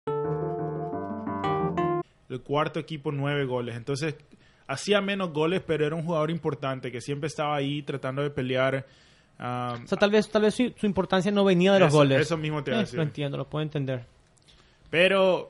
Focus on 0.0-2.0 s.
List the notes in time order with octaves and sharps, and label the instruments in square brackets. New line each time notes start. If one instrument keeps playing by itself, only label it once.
[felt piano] D3 [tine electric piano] A4
[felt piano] D#2
F3
D#2
F3
G2
A3
G2
[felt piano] D#2 [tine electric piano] G4
[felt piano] F1
[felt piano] D#3 [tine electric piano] F4